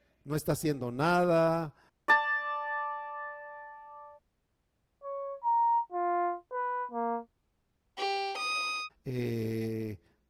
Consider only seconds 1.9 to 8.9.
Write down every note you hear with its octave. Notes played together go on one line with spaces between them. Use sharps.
D5 A5
C#5
A#5
F4
B4
A#3
G4
D#6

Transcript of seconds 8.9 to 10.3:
eh,